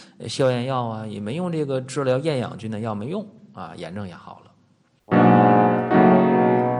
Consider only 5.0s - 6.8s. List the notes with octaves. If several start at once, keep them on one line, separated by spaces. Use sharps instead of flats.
G#2 B2 F#3 A#3 D4 F#4
A2 C#3 F#3 A#3 D#4 F#4
B2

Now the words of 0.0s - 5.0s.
消炎药啊，也没用这个治疗厌氧菌的药，没用啊，炎症也好了。